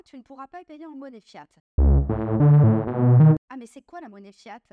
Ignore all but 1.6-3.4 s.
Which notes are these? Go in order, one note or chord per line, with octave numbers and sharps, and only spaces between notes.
C#2
A2
D3
A2
B2
D#3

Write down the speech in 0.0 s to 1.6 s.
tu ne pourras pas payer en monnaie fiat.